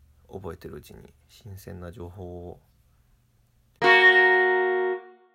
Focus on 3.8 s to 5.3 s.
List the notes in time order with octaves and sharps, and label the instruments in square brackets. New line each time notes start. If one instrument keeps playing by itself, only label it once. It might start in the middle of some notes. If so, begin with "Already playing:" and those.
[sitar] A#3 F#4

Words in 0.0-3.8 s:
覚えてるうちに新鮮な情報を